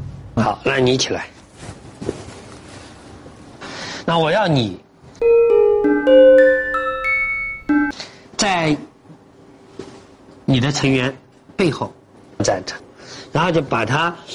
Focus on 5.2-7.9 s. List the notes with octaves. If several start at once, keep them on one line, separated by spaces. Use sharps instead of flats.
A#4
G#4
D4
C5
A6
E6
C#7
D4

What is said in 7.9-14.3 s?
在你的成员背后站着，然后就把他